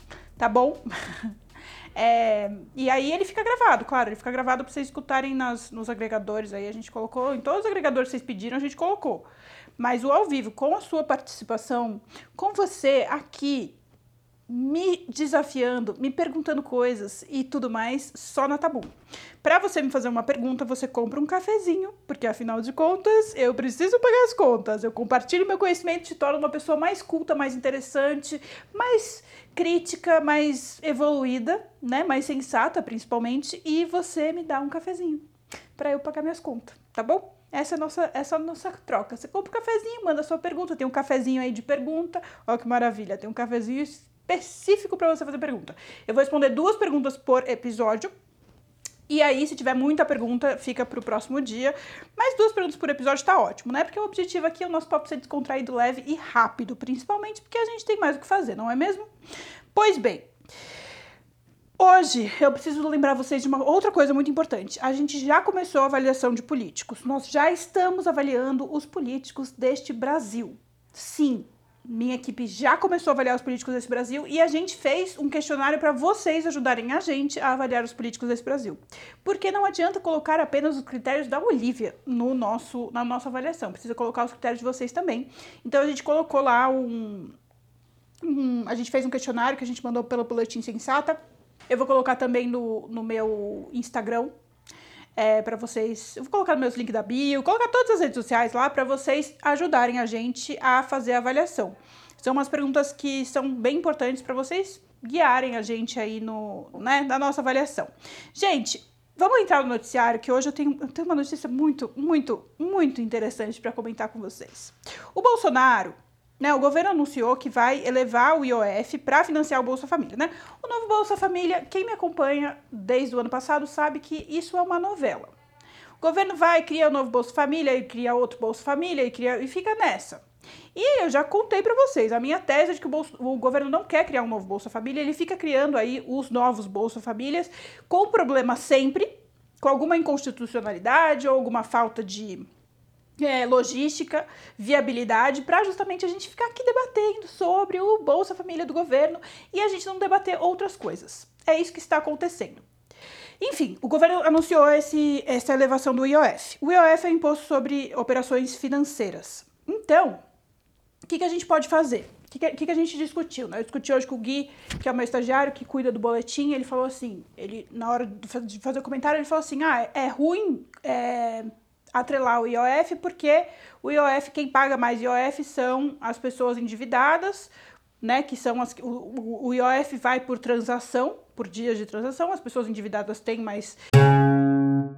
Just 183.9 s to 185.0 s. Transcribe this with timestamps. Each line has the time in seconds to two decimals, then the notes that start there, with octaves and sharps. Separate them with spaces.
183.93 C#3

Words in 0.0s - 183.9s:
Tá bom? É, e aí ele fica gravado, claro, ele fica gravado para vocês escutarem nas, nos agregadores aí. A gente colocou, em todos os agregadores que vocês pediram, a gente colocou. Mas o ao vivo, com a sua participação, com você aqui me desafiando, me perguntando coisas e tudo mais, só na Tabu. Para você me fazer uma pergunta, você compra um cafezinho, porque afinal de contas, eu preciso pagar as contas. Eu compartilho meu conhecimento, te torno uma pessoa mais culta, mais interessante, mais crítica, mais evoluída, né, mais sensata, principalmente, e você me dá um cafezinho para eu pagar minhas contas, tá bom? Essa é a nossa, essa é nossa troca. Você compra um cafezinho, manda sua pergunta. Tem um cafezinho aí de pergunta. Olha que maravilha. Tem um cafezinho específico para você fazer pergunta. Eu vou responder duas perguntas por episódio. E aí, se tiver muita pergunta, fica para o próximo dia. Mas duas perguntas por episódio está ótimo, né? Porque o objetivo aqui é o nosso papo ser descontraído, leve e rápido, principalmente porque a gente tem mais o que fazer, não é mesmo? Pois bem, Hoje eu preciso lembrar vocês de uma outra coisa muito importante. A gente já começou a avaliação de políticos. Nós já estamos avaliando os políticos deste Brasil. Sim, minha equipe já começou a avaliar os políticos desse Brasil e a gente fez um questionário para vocês ajudarem a gente a avaliar os políticos desse Brasil. Porque não adianta colocar apenas os critérios da Olivia no nosso, na nossa avaliação, precisa colocar os critérios de vocês também. Então a gente colocou lá um, um a gente fez um questionário que a gente mandou pelo Boletim Sensata eu vou colocar também no, no meu Instagram. É, para vocês, eu vou colocar meus links da bio, colocar todas as redes sociais lá para vocês ajudarem a gente a fazer a avaliação. São umas perguntas que são bem importantes para vocês guiarem a gente aí no, né, na nossa avaliação. Gente, vamos entrar no noticiário que hoje eu tenho, eu tenho uma notícia muito, muito, muito interessante para comentar com vocês. O Bolsonaro né, o governo anunciou que vai elevar o IOF para financiar o Bolsa Família. Né? O novo Bolsa Família, quem me acompanha desde o ano passado sabe que isso é uma novela. O governo vai, cria o um novo Bolsa Família, e cria outro Bolsa Família, e, cria, e fica nessa. E eu já contei para vocês, a minha tese de que o, o, governo não quer criar um novo Bolsa Família, ele fica criando aí os novos Bolsa Famílias, com problema sempre, com alguma inconstitucionalidade ou alguma falta de é, logística, viabilidade, para justamente a gente ficar aqui debatendo sobre o Bolsa Família do governo e a gente não debater outras coisas. É isso que está acontecendo. Enfim, o governo anunciou esse, essa elevação do IOF. O IOF é imposto sobre operações financeiras. Então, o que, que a gente pode fazer? O que, que, que, a gente discutiu? Né? Eu discuti hoje com o Gui, que é o meu estagiário, que cuida do boletim, ele falou assim, ele, na hora de fazer o comentário, ele falou assim, ah, é ruim é, atrelar o IOF, porque o IOF, quem paga mais IOF são as pessoas endividadas, né? Que são as. O, o IOF vai por transação, por dias de transação, as pessoas endividadas têm mais